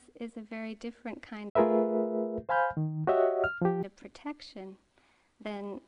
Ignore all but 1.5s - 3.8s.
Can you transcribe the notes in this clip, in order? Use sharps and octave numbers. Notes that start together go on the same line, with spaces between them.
A3 F4 G#4 A#4 B4 E5
C5 F5 G#5 B5 F6 G6
D#3
F#4 G4 C#5 D#5 E5 F#5
F6
F3 G4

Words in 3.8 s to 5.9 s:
of protection than